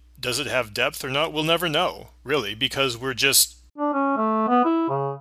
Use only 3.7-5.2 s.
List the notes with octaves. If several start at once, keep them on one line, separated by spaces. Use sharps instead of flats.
D4
C#4
A3
B3
E4
C#3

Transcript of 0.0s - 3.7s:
does it have depth or not? We'll never know, really, because we're just